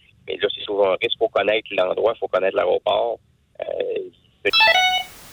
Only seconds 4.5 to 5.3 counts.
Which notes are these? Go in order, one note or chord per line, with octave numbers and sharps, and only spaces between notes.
E6
A5
E5
F#5